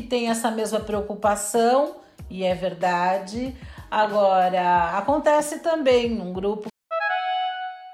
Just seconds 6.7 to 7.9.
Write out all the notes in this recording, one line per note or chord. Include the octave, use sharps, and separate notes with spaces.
E5
G#5
F#5